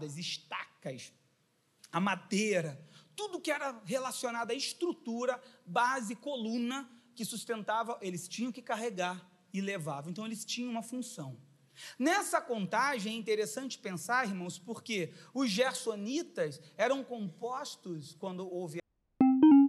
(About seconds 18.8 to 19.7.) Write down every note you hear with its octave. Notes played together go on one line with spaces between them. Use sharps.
C4
D#4
C#4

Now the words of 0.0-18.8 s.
as estacas, a madeira, tudo que era relacionado à estrutura, base, coluna que sustentava, eles tinham que carregar e levavam. Então eles tinham uma função. Nessa contagem é interessante pensar, irmãos, porque os gersonitas eram compostos, quando houve